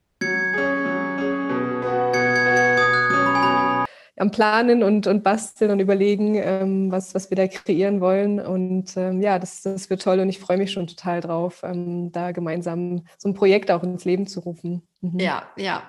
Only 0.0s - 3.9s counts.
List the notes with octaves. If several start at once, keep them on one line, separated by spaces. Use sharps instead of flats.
F#3 G#6 C#7
C#4 G#4
F#3
C#4 G#4
B2
B3 F#4
B2 G#6 C#7
G#6 C#7
B3 F#4
G#6 C#7
B2 D#6 G#6
F#6
F#3 C#4 D#6
B5
G#5
B2 B5